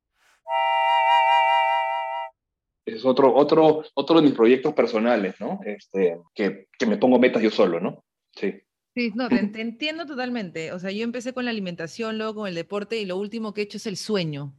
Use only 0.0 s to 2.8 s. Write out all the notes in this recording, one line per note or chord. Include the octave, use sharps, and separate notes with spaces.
E5 G5 A#5